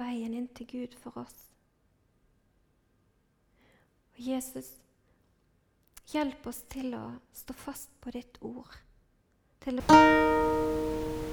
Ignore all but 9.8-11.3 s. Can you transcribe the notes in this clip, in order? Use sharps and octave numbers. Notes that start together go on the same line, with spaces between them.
D#4 A#4